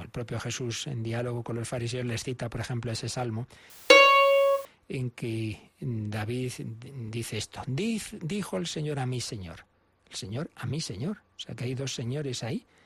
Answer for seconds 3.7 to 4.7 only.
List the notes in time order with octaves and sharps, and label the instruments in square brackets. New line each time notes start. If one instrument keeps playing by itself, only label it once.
[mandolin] C#5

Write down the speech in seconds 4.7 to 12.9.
en que David dice esto, dijo el Señor a mi Señor, el Señor a mi Señor, o sea que hay dos señores ahí,